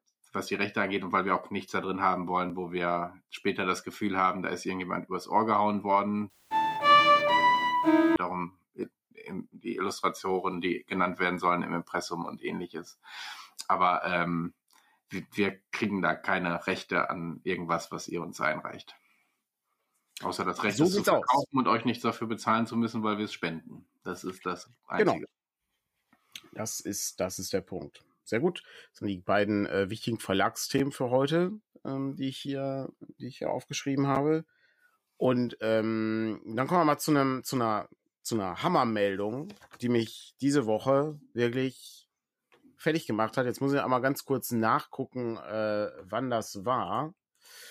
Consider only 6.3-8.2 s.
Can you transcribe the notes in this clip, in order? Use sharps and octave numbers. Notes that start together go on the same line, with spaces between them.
A5
D5
B5
D#4 E4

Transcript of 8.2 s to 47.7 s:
Darum die Illustratoren, die genannt werden sollen im Impressum und ähnliches. Aber ähm, wir, wir kriegen da keine Rechte an irgendwas, was ihr uns einreicht. Außer das Recht, so es zu verkaufen aus. und euch nichts dafür bezahlen zu müssen, weil wir es spenden. Das ist das Einzige. Genau. Das ist, das ist der Punkt. Sehr gut. Das sind die beiden äh, wichtigen Verlagsthemen für heute, ähm, die ich hier, die ich hier aufgeschrieben habe. Und ähm, dann kommen wir mal zu einem, zu einer, zu einer Hammermeldung, die mich diese Woche wirklich fertig gemacht hat. Jetzt muss ich aber ganz kurz nachgucken, äh, wann das war.